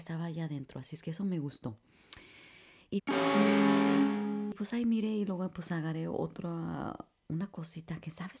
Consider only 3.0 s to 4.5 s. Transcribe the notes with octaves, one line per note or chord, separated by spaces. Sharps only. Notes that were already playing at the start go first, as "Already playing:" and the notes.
C#4 G4 C#5
G#3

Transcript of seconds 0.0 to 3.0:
estaba allá adentro. Así es que eso me gustó. Y